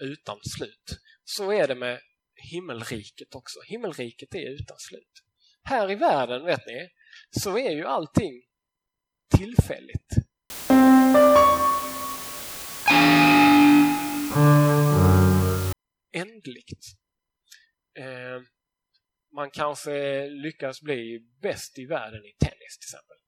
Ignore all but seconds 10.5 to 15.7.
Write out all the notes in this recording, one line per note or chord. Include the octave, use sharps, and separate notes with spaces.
C4
D5
C#6
D4 F5 G#5
D3
F#2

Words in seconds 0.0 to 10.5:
utan slut. Så är det med himmelriket också. Himmelriket är utan slut. Här i världen, vet ni, så är ju allting tillfälligt,